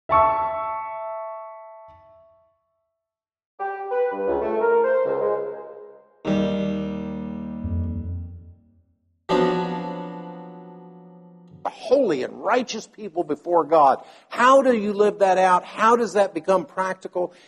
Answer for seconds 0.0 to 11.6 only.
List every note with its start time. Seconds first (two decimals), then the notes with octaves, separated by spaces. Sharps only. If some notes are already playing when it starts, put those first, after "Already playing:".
0.09 E5 A5 C#6 E6
3.60 G4
3.91 B4
4.12 G2
4.27 C#2
4.41 A3
4.61 A#4
4.84 C5
5.05 C#2
5.21 G#3
6.25 D#2 G3
7.64 F2
9.29 F3 F#3 B3 C4 D4 F#4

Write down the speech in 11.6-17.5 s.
a holy and righteous people before God. How do you live that out? How does that become practical?